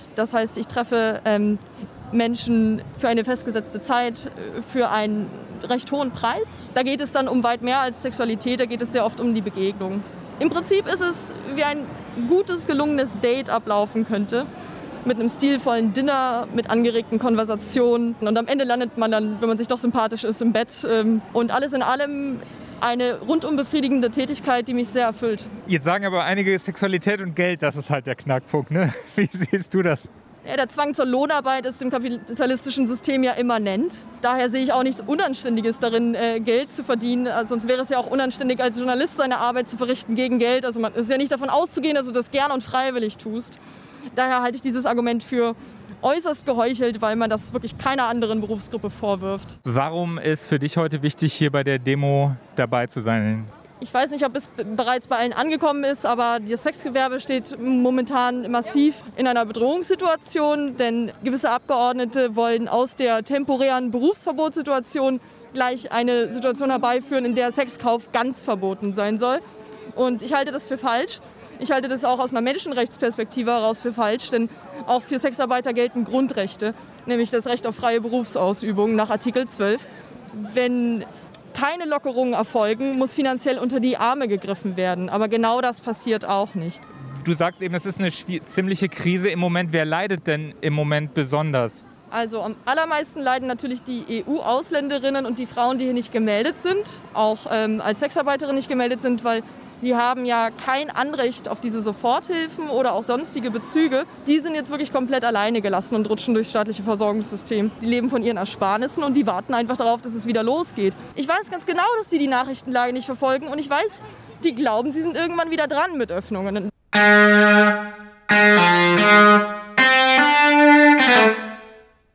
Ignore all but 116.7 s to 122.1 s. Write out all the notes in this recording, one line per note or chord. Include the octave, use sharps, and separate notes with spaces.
G#3
G#3
F3
G#3
C4
D4
C4
B3
A3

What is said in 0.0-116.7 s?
Das heißt, ich treffe ähm, Menschen für eine festgesetzte Zeit äh, für einen recht hohen Preis. Da geht es dann um weit mehr als Sexualität, da geht es sehr oft um die Begegnung. Im Prinzip ist es wie ein gutes, gelungenes Date ablaufen könnte. Mit einem stilvollen Dinner, mit angeregten Konversationen. Und am Ende landet man dann, wenn man sich doch sympathisch ist, im Bett. Ähm, und alles in allem eine rundum befriedigende Tätigkeit, die mich sehr erfüllt. Jetzt sagen aber einige Sexualität und Geld, das ist halt der Knackpunkt. Ne? Wie siehst du das? Ja, der Zwang zur Lohnarbeit ist im kapitalistischen System ja immanent. Daher sehe ich auch nichts Unanständiges darin, äh, Geld zu verdienen. Also sonst wäre es ja auch unanständig, als Journalist seine Arbeit zu verrichten gegen Geld. Also man ist ja nicht davon auszugehen, dass du das gern und freiwillig tust. Daher halte ich dieses Argument für äußerst geheuchelt, weil man das wirklich keiner anderen Berufsgruppe vorwirft. Warum ist für dich heute wichtig, hier bei der Demo dabei zu sein? Ich weiß nicht, ob es bereits bei allen angekommen ist, aber das Sexgewerbe steht momentan massiv in einer Bedrohungssituation, denn gewisse Abgeordnete wollen aus der temporären Berufsverbotssituation gleich eine Situation herbeiführen, in der Sexkauf ganz verboten sein soll. Und ich halte das für falsch. Ich halte das auch aus einer Menschenrechtsperspektive heraus für falsch, denn auch für Sexarbeiter gelten Grundrechte, nämlich das Recht auf freie Berufsausübung nach Artikel 12. Wenn keine Lockerungen erfolgen, muss finanziell unter die Arme gegriffen werden. Aber genau das passiert auch nicht. Du sagst eben, es ist eine ziemliche Krise im Moment. Wer leidet denn im Moment besonders? Also am allermeisten leiden natürlich die EU-Ausländerinnen und die Frauen, die hier nicht gemeldet sind, auch ähm, als Sexarbeiterin nicht gemeldet sind, weil die haben ja kein Anrecht auf diese Soforthilfen oder auch sonstige Bezüge. Die sind jetzt wirklich komplett alleine gelassen und rutschen durchs staatliche Versorgungssystem. Die leben von ihren Ersparnissen und die warten einfach darauf, dass es wieder losgeht. Ich weiß ganz genau, dass die die Nachrichtenlage nicht verfolgen und ich weiß, die glauben, sie sind irgendwann wieder dran mit Öffnungen.